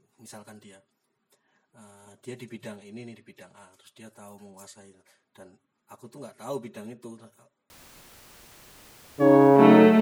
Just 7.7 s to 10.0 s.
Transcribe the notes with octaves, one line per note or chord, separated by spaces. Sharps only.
C#3 D#4 C#5
F#3 A3 D#4